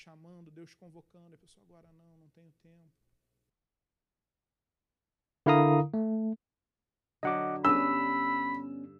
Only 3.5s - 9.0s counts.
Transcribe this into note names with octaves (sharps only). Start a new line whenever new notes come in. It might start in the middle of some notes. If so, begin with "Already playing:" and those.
D3 E4 A#4 F5 A#5 D#6
A3
D3 F#3 D#5 F#5 D6
G2 B3 C#4 B4 B5 E6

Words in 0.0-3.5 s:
chamando, Deus convocando, a pessoa agora não, não tenho tempo.